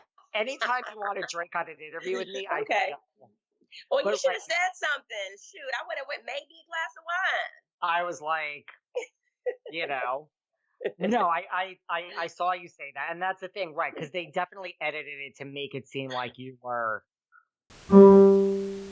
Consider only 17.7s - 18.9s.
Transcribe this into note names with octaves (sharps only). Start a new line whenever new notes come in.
G3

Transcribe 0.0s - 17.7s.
anytime you want to drink on an interview with me, okay. I well, you should have like, said something. Shoot, I would have went maybe a glass of wine. I was like, you know. no, I, I, I, I saw you say that, and that's the thing, right? Because they definitely edited it to make it seem like you were,